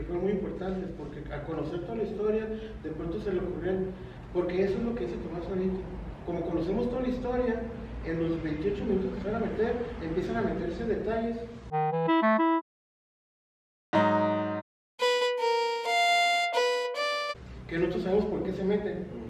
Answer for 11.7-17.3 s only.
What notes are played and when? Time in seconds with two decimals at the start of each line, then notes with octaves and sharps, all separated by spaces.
11.72 D#3
11.92 E3
12.08 E4
12.23 A3
12.39 E4
13.93 G#2 F#3 D#4
15.00 B4
15.39 A#4
15.87 F5
16.54 B4
16.96 D5